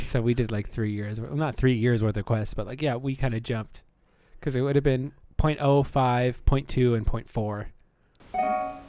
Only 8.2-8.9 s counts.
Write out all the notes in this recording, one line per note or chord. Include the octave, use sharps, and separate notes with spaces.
C#4 D#5 F#5